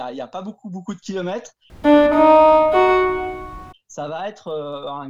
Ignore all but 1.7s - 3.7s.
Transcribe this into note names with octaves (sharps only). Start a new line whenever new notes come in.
D4
D#4
F#4